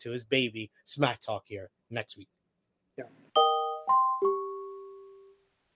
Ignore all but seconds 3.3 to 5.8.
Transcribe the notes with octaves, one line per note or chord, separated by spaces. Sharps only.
A#4 D#5 G5 D#6 G7
G5 C6
G4 C#6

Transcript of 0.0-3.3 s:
to his baby Smack Talk here next week. Yeah,